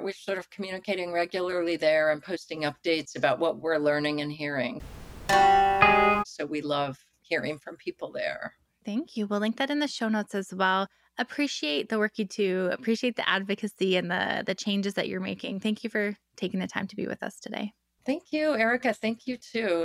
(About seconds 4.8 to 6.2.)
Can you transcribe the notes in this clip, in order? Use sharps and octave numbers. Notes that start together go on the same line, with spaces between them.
G3 F#4
G#3 G#4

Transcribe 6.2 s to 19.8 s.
So we love hearing from people there. Thank you. We'll link that in the show notes as well. Appreciate the work you do, appreciate the advocacy and the the changes that you're making. Thank you for taking the time to be with us today. Thank you, Erica. Thank you too.